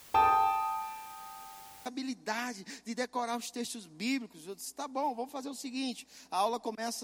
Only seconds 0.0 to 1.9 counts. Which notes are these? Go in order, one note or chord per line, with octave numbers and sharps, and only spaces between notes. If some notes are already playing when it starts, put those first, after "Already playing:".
G5 A5 D#6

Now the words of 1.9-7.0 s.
habilidade de decorar os textos bíblicos. Eu disse, tá bom, vamos fazer o seguinte. A aula começa,